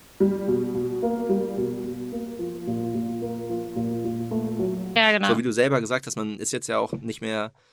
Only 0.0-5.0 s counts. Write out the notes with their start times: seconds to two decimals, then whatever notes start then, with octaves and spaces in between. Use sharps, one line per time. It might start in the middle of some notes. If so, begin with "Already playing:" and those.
0.20 G3
0.48 B2
0.74 B2
1.02 A#3
1.29 G3
1.57 B2
1.84 B2
2.12 A#3
2.39 F3
2.67 A#2
2.95 A#2
3.22 A#3
3.49 F3
3.76 A#2
4.04 A#2
4.31 A3
4.59 F#3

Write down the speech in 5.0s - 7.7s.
Ja, genau. So wie du selber gesagt hast, man ist jetzt ja auch nicht mehr